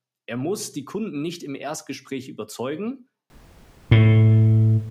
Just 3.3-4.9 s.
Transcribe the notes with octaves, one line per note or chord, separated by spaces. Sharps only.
A2